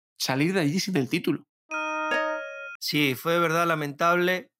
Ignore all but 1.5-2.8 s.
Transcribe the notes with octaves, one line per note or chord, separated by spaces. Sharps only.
D#4 F6 D#7
C#5 D#5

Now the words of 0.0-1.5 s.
salir de allí sin el título.